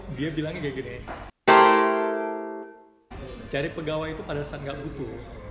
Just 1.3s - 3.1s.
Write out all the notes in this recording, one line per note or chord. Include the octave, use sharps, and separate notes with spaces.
A3 E4 G4 A#4 C5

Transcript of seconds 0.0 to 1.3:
dia bilangnya kayak gini,